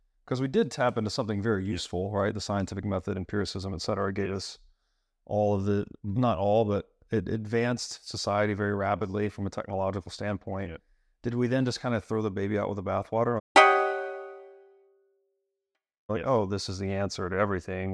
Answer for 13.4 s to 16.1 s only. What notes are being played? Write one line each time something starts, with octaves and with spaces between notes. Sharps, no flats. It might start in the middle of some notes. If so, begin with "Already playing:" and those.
G4 C#5 D#5 F#5